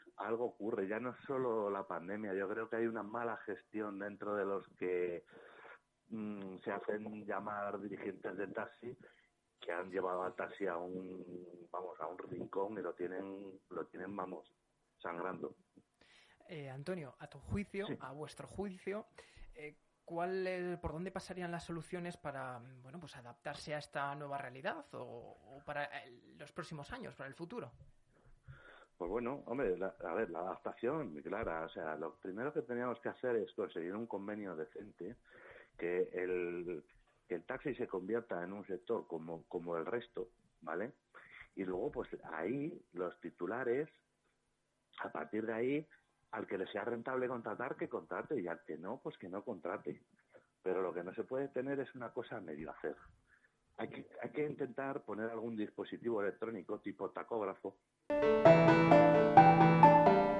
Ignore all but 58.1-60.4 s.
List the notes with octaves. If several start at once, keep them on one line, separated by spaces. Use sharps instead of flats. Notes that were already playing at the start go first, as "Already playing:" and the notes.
Already playing: D4
A3
E3 E5
E3
D4 F5
A3
E3 G5
E3
D4 A5
G3 F5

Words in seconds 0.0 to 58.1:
algo ocurre. Ya no es solo la pandemia, yo creo que hay una mala gestión dentro de los que mm, se hacen llamar dirigentes de taxi que han llevado al taxi a un vamos a un rincón y lo tienen lo tienen vamos sangrando Eh, Antonio, a tu juicio, Sí. a vuestro juicio, eh, ¿cuál ¿por dónde pasarían las soluciones para bueno, pues adaptarse a esta nueva realidad o, para los próximos años, para el futuro? Pues bueno, hombre, la- a ver, la adaptación, clara. O sea, lo primero que teníamos que hacer es conseguir un convenio decente, que el, que el taxi se convierta en un sector como, como el resto, ¿vale? Y luego, pues ahí, los titulares, a partir de ahí, al que le sea rentable contratar, que contrate, y al que no, pues que no contrate. Pero lo que no se puede tener es una cosa a medio hacer. Hay que, hay que intentar poner algún dispositivo electrónico tipo tacógrafo,